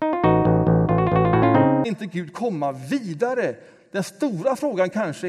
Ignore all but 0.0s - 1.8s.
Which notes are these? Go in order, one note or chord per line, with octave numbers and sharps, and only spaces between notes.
D#4
F4
A1 D#4 F#4
A1
A1
A1 F4
F#4
F4
A1 F#4
F4
A2 F#4
C#4 F4
C#3 C4 D#4